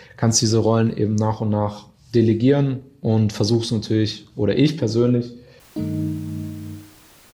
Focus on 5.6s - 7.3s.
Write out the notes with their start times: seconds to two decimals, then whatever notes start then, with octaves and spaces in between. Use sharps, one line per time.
5.76 G2 D#3 A3 D#4